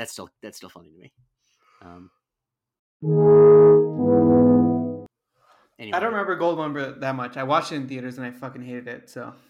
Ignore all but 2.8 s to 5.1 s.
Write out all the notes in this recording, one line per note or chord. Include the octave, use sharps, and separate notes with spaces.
D#3 A#3 D#4 G#4
G#2 E3 B3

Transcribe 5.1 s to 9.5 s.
Anyway, I don't remember Goldmember that much. I watched it in theaters and I fucking hated it, so